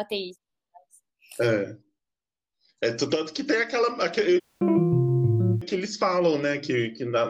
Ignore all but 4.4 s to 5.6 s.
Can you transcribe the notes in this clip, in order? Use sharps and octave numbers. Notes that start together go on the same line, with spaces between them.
G3 F4
E4
E3 F4
C3
C3
A2
F#3